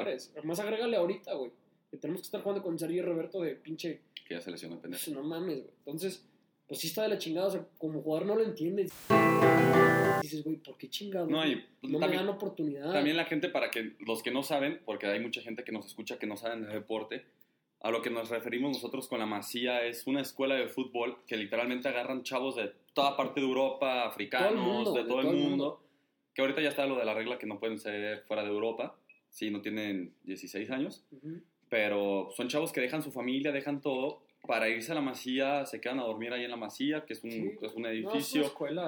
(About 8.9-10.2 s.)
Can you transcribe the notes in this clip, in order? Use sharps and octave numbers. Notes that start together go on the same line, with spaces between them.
C3 E3 A3
C3 E3
B3
C3 E3 D4
C3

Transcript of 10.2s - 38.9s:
Dices, güey, ¿por qué chingados? No, y no me también- dan oportunidad. También la gente, para que los que no saben, porque hay mucha gente que nos escucha que no saben de deporte, a lo que nos referimos nosotros con la Masía es una escuela de fútbol que literalmente agarran chavos de toda parte de Europa, africanos, Todo mundo, de de todo, todo el mundo, mundo. que ahorita ya está lo de la regla que no pueden ser fuera de Europa, si no tienen 16 años, Ujú. pero son chavos que dejan su familia, dejan todo para irse a la Masía, se quedan a dormir ahí en la Masía, que es un, Sí. es un No, es edificio, escuela.